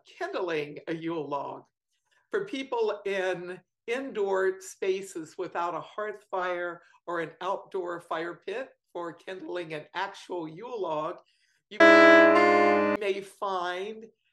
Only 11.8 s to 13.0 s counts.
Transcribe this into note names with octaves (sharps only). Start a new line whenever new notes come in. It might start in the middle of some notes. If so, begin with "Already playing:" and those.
Already playing: G#2 G#3 D4 E4
F4